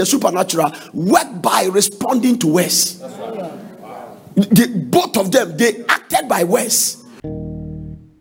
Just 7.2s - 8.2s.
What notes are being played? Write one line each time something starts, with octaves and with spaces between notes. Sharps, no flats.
D#1 D#3